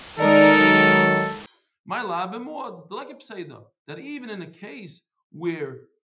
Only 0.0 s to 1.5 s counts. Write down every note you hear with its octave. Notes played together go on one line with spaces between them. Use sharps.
D#3 G#3 D#4 A4 A#4 D5
D#3 F#3